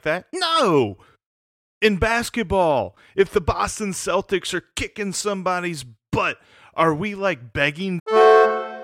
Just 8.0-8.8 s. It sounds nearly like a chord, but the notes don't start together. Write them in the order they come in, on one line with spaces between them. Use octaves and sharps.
A4 A3 F#4 C5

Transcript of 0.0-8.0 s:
that? No. In basketball, if the Boston Celtics are kicking somebody's butt, are we like begging